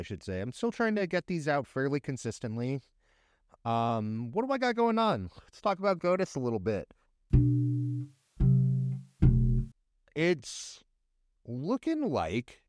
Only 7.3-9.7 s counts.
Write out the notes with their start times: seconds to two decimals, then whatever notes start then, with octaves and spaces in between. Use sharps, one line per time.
7.33 B2 D4
8.40 C3 F#3
9.22 D1 B2